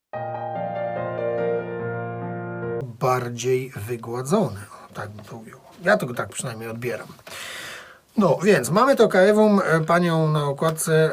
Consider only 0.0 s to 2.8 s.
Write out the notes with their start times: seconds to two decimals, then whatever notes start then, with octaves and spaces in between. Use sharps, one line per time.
0.13 A#2 D#5 G5
0.34 D#5 G5
0.55 F3 D5 F5
0.75 D5 F5
0.96 A#2 C5 D#5
1.17 A#4 D5
1.38 F3 A#4
1.59 A#4
1.79 A#2
2.21 F3
2.62 A#2 A#4